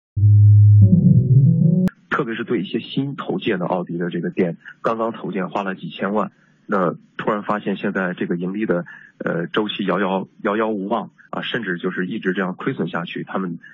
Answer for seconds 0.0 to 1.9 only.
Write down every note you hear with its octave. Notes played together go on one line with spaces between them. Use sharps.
G#2
F#3
E3
C#3
B2
C#3
E3
F#3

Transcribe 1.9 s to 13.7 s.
特别是对一些新投建的奥迪的这个店，刚刚投建花了几千万，那突然发现现在这个盈利的呃周期遥遥遥遥无望啊，甚至就是一直这样亏损下去，他们